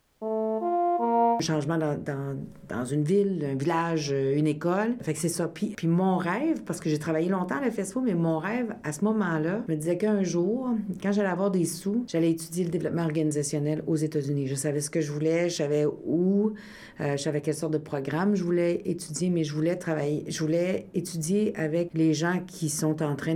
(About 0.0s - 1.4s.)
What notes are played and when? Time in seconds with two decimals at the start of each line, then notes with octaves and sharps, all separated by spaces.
0.22 A3
0.61 F4
0.99 A#3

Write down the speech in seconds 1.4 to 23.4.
changement dans, dans, dans une ville un village, euh, une école. Fait que c'est ça. Puis, puis mon rêve, parce que j'ai travaillé longtemps à la FESFO, mais mon rêve, à ce moment-là, me disait qu'un jour, quand j'allais avoir des sous, j'allais étudier le développement organisationnel aux États-Unis. Je savais ce que je voulais, je savais où, euh, je savais quelle sorte de programme je voulais étudier, mais je voulais travailler, je voulais étudier avec les gens qui sont en train